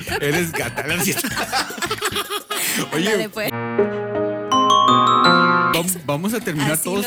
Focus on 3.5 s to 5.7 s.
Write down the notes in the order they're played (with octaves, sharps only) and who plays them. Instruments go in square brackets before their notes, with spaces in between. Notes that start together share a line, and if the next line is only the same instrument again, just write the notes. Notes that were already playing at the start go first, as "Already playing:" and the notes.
Already playing: [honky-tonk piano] A#2
G#3
D#4
[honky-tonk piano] C4 [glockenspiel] C6
[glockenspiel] C#6
[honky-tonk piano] B2 [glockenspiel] D#6
[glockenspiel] E6
[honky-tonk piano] F3 [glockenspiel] F6